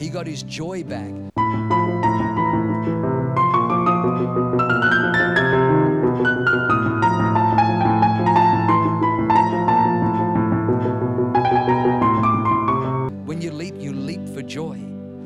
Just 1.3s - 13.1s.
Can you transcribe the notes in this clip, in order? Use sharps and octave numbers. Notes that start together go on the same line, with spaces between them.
A2 B5
A2
F3 B5
F3
A2 A#5
A2
E3 B5
A2
E3
E3
C3
C3
F3 C6
A#2 C#6
F3 D6
F3 D#6
B2
B2
B2
B2
E6
A#2 F6
F3 F#6
G6
F3
A6
F3
C3 G#6
C3
D#3
C3
B2
B2
F#6
B2
F6
B2
A2 D#6
A2
F3 A#5
A2
F3 A5
A2
G#5
F3
A2 G5
A2 G#5
F3
A#5
F3 A5
A2
E3 C6
E3
E3 B5
A2
A5
F3 A#5
F3
A#2 A5
F3
A2
F3
A2
A2
B2
B2
B2
B2
B2 G#5
G5
B2 G#5
B2 A#5
B2
A2 C6
A2
D6
A2
C6
A2
C3 C#6
C3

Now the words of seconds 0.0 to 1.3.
He got his joy back.